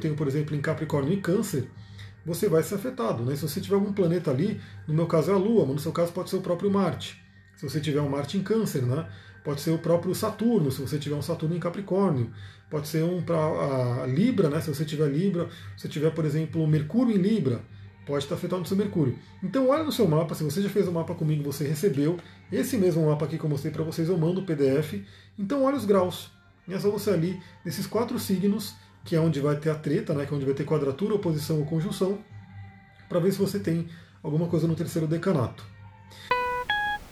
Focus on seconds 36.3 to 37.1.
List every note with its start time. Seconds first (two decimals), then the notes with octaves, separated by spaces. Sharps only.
36.31 B4
36.70 G#5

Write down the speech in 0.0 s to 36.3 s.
tenho, por exemplo, em Capricórnio e Câncer, você vai ser afetado. Né? Se você tiver algum planeta ali, no meu caso é a Lua, mas no seu caso pode ser o próprio Marte. Se você tiver um Marte em Câncer, né? pode ser o próprio Saturno, se você tiver um Saturno em Capricórnio. Pode ser um para a Libra, né? se você tiver Libra. Se você tiver, por exemplo, Mercúrio em Libra, pode estar afetado no seu Mercúrio. Então olha no seu mapa, se você já fez o um mapa comigo, você recebeu esse mesmo mapa aqui que eu mostrei para vocês, eu mando o PDF. Então olha os graus. é só você ali, nesses quatro signos, que é onde vai ter a treta, né, que é onde vai ter quadratura, oposição ou conjunção, para ver se você tem alguma coisa no terceiro decanato.